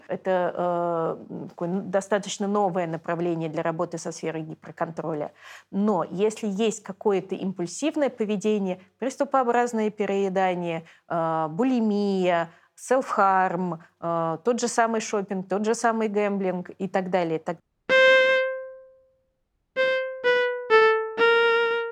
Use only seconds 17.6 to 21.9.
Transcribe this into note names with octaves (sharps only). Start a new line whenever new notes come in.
C5
C5
B4
A4
A#4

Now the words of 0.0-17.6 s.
Это э, достаточно новое направление для работы со сферой гиперконтроля. Но если есть какое-то импульсивное поведение, приступообразное переедание, э, булимия, self-harm, э, тот же самый шопинг, тот же самый гэмблинг и так далее, и так